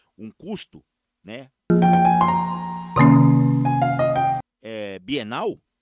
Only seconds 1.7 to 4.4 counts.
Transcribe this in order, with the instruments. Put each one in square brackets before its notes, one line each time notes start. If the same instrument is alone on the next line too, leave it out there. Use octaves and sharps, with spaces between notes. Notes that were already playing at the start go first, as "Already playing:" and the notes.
Already playing: [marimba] F3 A#3 F4 G#4
[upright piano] G5
G5
G#5
C6
A#5
[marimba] C3 D#3 A#3 C#4
[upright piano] G#5
F5
D#5
G5